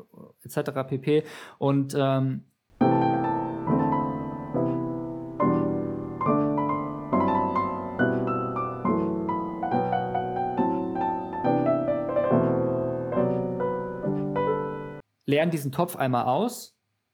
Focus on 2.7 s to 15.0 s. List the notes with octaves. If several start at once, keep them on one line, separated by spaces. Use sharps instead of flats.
C3 E3 A3 G5
A5
G5
G5
A5
E2 D3 A3 C4 B5
A5
B5
C3 E3 B3 E4
E2 B2 G3 D4 C6
C6
D3 A3 D4 D6
B5
C6
G2 F#3 C4 E4 C6
B5
A5
B5
C6
B2 G3 C4 E4 F#6
E6
D6
F#2 E3 A3 C6
B5
F#5
B2 F#3 B3 G5
F#5
F#5
G5
A2 F#3 C4 A5
G5
A5
A5
C3 E3 B3 D4 G5
E5
D5
C5
D5
C5
E2 B2 A3 C4 E4
C5
C3 F#3 B3 D5
B4
D3 G3 D4
B4
A4